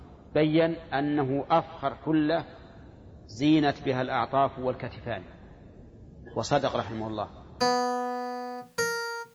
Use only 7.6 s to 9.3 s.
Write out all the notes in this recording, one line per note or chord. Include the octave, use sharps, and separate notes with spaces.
B3
A#4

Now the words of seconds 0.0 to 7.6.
بين أنه أفخر حلة زينت بها الأعطاف والكتفان. وصدق رحمه الله.